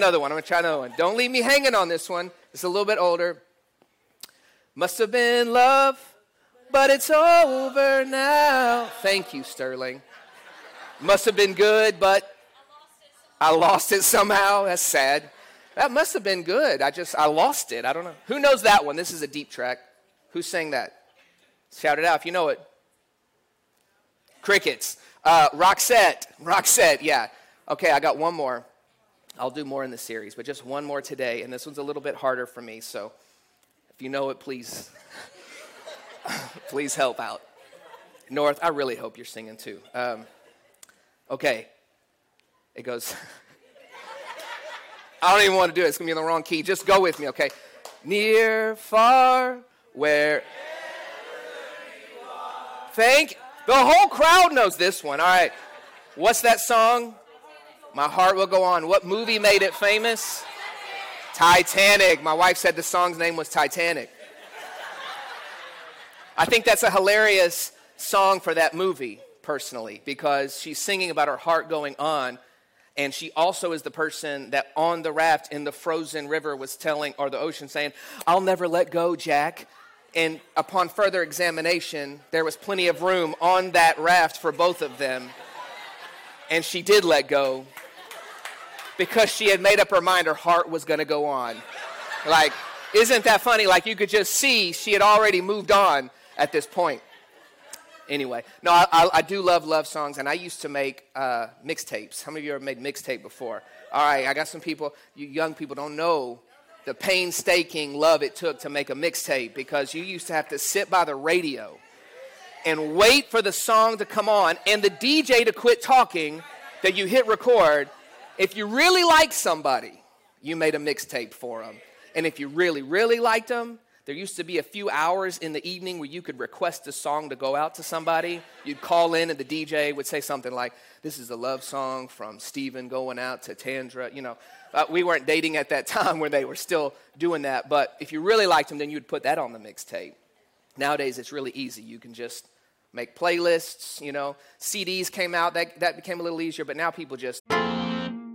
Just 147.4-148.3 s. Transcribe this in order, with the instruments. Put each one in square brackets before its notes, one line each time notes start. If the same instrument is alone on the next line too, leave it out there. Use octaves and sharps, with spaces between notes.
[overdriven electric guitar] F2 C4 [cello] A#3 [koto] E4 F4 G#4 [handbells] A4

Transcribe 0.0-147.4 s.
another one. I'm going to try another one. Don't leave me hanging on this one. It's a little bit older. Must have been love, but it's over now. Thank you, Sterling. Must have been good, but I lost it somehow. That's sad. That must have been good. I just, I lost it. I don't know. Who knows that one? This is a deep track. Who sang that? Shout it out if you know it. Crickets. Uh, Roxette. Roxette, yeah. Okay, I got one more. I'll do more in the series, but just one more today. And this one's a little bit harder for me. So you know it, please, please help out. North, I really hope you're singing too. Um, okay. It goes, I don't even want to do it. It's going to be in the wrong key. Just go with me, okay? Near, far, where. Thank the whole crowd knows this one. All right. What's that song? My heart will go on. What movie made it famous? Titanic. My wife said the song's name was Titanic. I think that's a hilarious song for that movie, personally, because she's singing about her heart going on. And she also is the person that on the raft in the frozen river was telling, or the ocean saying, I'll never let go, Jack. And upon further examination, there was plenty of room on that raft for both of them. And she did let go because she had made up her mind her heart was going to go on. Like, isn't that funny? Like, you could just see she had already moved on at this point. Anyway, no, I, I, I do love love songs, and I used to make uh, mixtapes. How many of you ever made mixtape before? All right, I got some people, you young people don't know the painstaking love it took to make a mixtape because you used to have to sit by the radio and wait for the song to come on and the DJ to quit talking that you hit record. If you really liked somebody, you made a mixtape for them. And if you really, really liked them, there used to be a few hours in the evening where you could request a song to go out to somebody. You'd call in, and the DJ would say something like, This is a love song from Stephen going out to Tandra. You know, uh, we weren't dating at that time where they were still doing that, but if you really liked them, then you'd put that on the mixtape. Nowadays, it's really easy. You can just make playlists, you know. CDs came out, that, that became a little easier, but now people just,